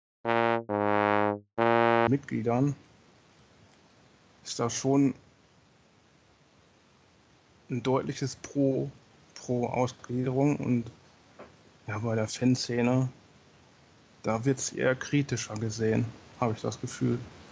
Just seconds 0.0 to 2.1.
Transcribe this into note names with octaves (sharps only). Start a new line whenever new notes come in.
A#2
G#2
A#2